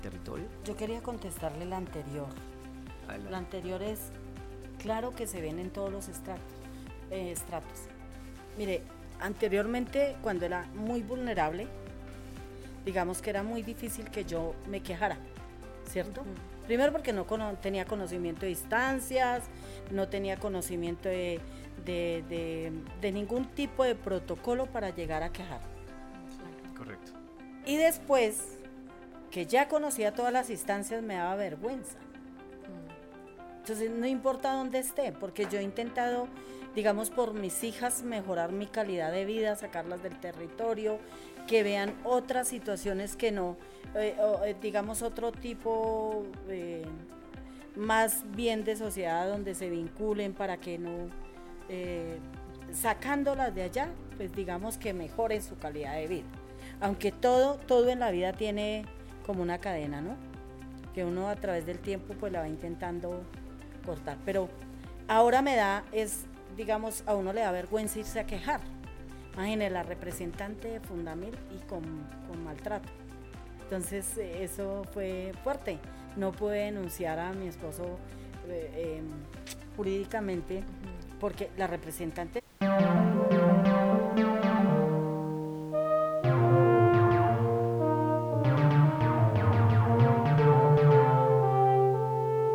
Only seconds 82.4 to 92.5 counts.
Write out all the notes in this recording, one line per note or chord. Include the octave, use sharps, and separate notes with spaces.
G3 D5
F3
A3
G3 C5
F3
G3
G3 C5
A3
A3 D5
G3
A3
G3
D#3
D#5
C3 F4
A#2
C3
A#2
A2
A2
A2
A#2
D#4
A2 D4
C3
D3
D3
D#4
A#2
A2
G2 A#3
A2
A2
A#2 A#3
C3
D3
D3 A4
C3
D3
D3
C3 A4
G4
A4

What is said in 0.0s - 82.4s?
territorio? Yo quería contestarle la anterior. La anterior es, claro que se ven en todos los estratos. Eh, estratos. Mire, anteriormente cuando era muy vulnerable, digamos que era muy difícil que yo me quejara, ¿cierto? Primero porque no tenía conocimiento de distancias, no tenía conocimiento de, de, ningún tipo de protocolo para llegar a quejar. Correcto. Y después, que ya conocía todas las instancias, me daba vergüenza. Entonces, no importa dónde esté, porque yo he intentado, digamos, por mis hijas, mejorar mi calidad de vida, sacarlas del territorio, que vean otras situaciones que no, eh, eh, digamos, otro tipo eh, más bien de sociedad donde se vinculen para que no sacándolas de allá, pues digamos que mejoren su calidad de vida. Aunque todo, todo en la vida tiene como una cadena, ¿no? Que uno a través del tiempo pues la va intentando cortar. Pero ahora me da, es, digamos, a uno le da vergüenza irse a quejar. Imagínese la representante de Fundamil y con, maltrato. Entonces eso fue fuerte. No pude denunciar a mi esposo eh, em, jurídicamente porque la representante